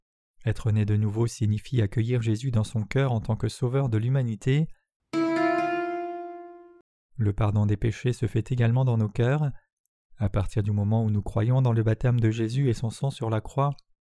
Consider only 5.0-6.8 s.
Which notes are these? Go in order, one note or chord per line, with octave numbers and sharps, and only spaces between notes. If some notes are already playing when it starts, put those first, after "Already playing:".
E4
F4
F4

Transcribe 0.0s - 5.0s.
Être né de nouveau signifie accueillir Jésus dans son cœur en tant que sauveur de l'humanité.